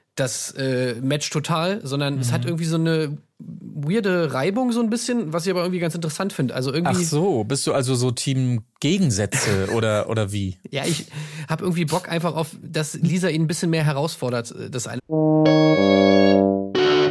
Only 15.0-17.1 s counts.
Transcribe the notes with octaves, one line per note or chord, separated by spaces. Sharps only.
D#3
C#5
G2
D3 F#4